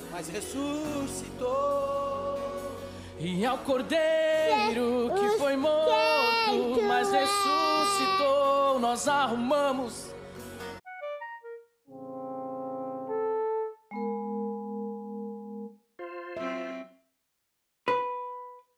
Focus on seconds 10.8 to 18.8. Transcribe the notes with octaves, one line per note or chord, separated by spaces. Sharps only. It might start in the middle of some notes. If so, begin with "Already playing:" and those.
F#5
D5
A#5
A#4
A1 C#3 C4
A4
G#3 B3 A#4
F4 C5
F#3 C4 E5
B4